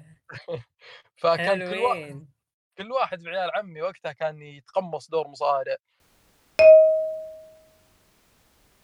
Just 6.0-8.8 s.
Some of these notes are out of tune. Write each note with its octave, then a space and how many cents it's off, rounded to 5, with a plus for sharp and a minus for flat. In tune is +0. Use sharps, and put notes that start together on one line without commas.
D#5 +25